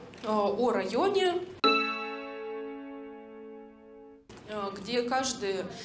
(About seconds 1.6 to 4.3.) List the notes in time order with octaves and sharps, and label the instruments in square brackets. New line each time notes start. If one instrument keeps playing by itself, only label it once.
[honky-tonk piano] A3 C#4 [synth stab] E6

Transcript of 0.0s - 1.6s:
э, о районе,